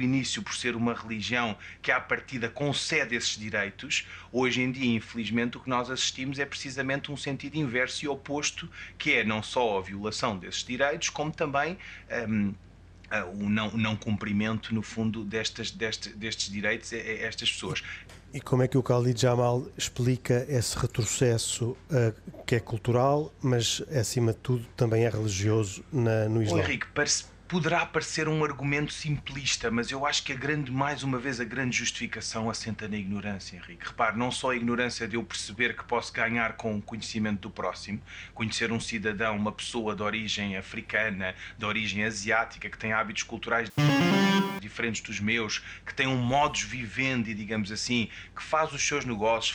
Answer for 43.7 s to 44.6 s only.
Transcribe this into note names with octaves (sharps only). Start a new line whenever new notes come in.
D3
C#4
F3
G3